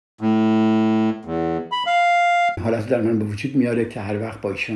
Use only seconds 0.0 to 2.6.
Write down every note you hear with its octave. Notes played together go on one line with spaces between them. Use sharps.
A2
E2
B5
F5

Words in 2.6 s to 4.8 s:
حالت در من به وجود میاره که هر وقت با ایشون